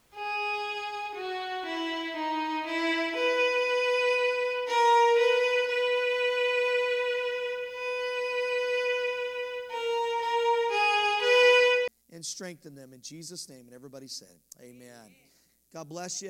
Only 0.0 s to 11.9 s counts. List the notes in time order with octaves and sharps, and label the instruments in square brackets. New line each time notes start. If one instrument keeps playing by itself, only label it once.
[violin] G#4
F#4
E4
D#4
E4
B4
A#4
B4
B4
B4
A#4
A#4
G#4
B4